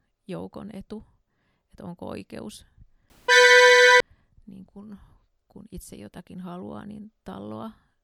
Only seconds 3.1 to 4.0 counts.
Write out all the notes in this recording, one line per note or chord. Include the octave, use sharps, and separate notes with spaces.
B4 G6 A6 B6 C#7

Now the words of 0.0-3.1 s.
joukon etu, että onko oikeus,